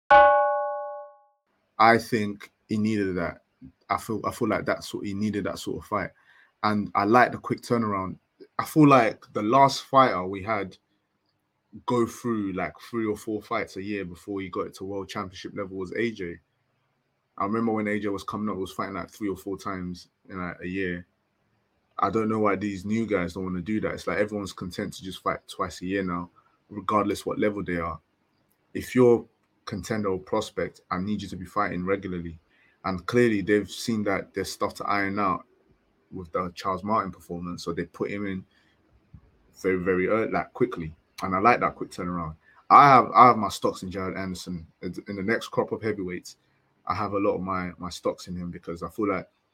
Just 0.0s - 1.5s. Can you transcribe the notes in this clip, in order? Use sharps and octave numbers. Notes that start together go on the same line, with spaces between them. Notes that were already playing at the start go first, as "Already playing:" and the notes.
D5 G#5 C#6 F#6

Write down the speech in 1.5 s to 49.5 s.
I think he needed that. I feel I feel like that's what he needed that sort of fight, and I like the quick turnaround. I feel like the last fighter we had go through like three or four fights a year before he got it to world championship level was AJ. I remember when AJ was coming up, was fighting like three or four times in like a year. I don't know why these new guys don't want to do that. It's like everyone's content to just fight twice a year now, regardless what level they are. If you're contender or prospect, I need you to be fighting regularly. And clearly they've seen that there's stuff to iron out with the Charles Martin performance. So they put him in very, very early, like quickly. And I like that quick turnaround. I have I have my stocks in Jared Anderson. In the next crop of heavyweights, I have a lot of my my stocks in him because I feel like